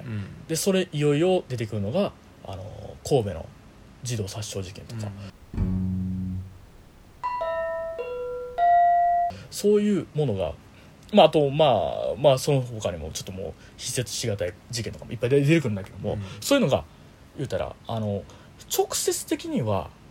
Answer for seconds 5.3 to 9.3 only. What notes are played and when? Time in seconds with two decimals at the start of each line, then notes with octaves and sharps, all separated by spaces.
5.54 A#1 F#2
7.24 B5
7.41 E5
7.99 B4
8.58 F5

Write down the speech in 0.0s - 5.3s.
うん。でそれいよいよ出てくるのがあの神戸の児童殺傷事件とか、